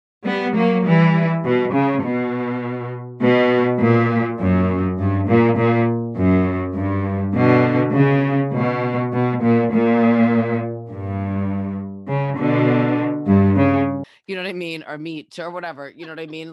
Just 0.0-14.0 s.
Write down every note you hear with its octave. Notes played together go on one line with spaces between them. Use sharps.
G3 B3
F#3 A#3
E3 G3
B2
C#3
B2
B2
A#2
F#2
G2
A#2
A#2
F#2
G2
B2 D3
C#3
B2
B2
A#2
A#2
G2
C#3
B2 D3
G2
C#3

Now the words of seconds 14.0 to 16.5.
you know what I mean, or meat or whatever, you know what I mean.